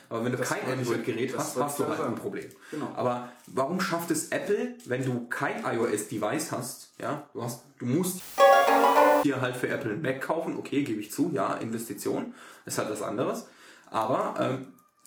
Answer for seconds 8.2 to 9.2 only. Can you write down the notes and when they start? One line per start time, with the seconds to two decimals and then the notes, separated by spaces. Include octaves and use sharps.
8.38 G4 C#5
8.52 F5
8.67 G3 A#3 C4 C#4
8.84 B5
8.96 D3 D4 C5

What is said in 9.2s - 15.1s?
dir halt für Apple ein Mac kaufen, okay, gebe ich zu, ja, Investition, ist halt was anderes. Aber ähm,